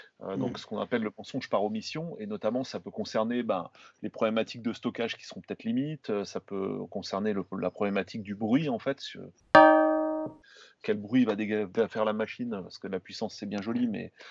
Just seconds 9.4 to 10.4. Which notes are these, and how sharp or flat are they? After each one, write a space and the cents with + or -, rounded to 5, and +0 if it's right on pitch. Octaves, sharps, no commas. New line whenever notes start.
D#4 +0 D5 -40 G5 +0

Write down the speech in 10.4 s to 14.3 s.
quel bruit va, faire la machine, parce que la puissance, c'est bien joli, mais